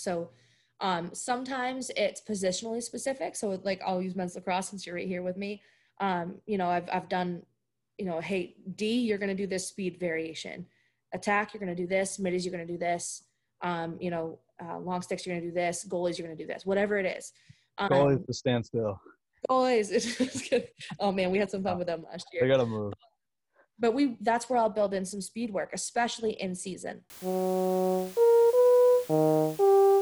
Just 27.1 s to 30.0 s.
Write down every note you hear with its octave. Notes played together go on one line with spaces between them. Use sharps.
F#3
A#4
B4
D#3
G4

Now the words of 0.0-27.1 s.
So um, sometimes it's positionally specific. So like I'll use men's lacrosse since you're right here with me um, you know, I've, I've done, you know, hey, D, you're going to do this speed variation. Attack, you're going to do this. Middies, you're going to do this. Um, you know, uh, long sticks, you're going to do this. Goalies, you're going to do this. Whatever it is. Um, goalies to stand still. Goalies. oh man, we had some fun with them last year. They got to move. But we that's where I'll build in some speed work, especially in season.